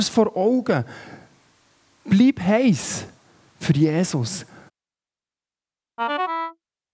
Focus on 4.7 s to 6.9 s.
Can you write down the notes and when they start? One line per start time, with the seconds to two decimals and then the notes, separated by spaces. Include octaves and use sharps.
5.99 A#3
6.08 D4
6.18 F#4
6.27 E4